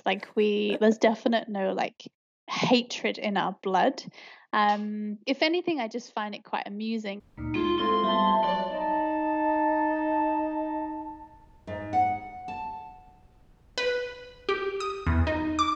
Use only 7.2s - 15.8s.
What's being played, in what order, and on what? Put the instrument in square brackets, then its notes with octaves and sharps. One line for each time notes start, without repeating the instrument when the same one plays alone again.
[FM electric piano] D2 A#2 [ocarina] D#4
[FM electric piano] G#3 [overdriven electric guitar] F4
[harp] C4 E4 F4 [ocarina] A4 [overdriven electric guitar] C6
[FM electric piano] G3 [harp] B3 A5 [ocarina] E5
[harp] E4
[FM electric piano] F#3 C#5 [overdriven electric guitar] D5
[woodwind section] D#4 A5
[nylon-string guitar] G#2
F#5
A5
[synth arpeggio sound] B4
G4
D#6
E2
D#4
D6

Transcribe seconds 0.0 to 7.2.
Like we, there's definite no like hatred in our blood. Um, if anything, I just find it quite amusing.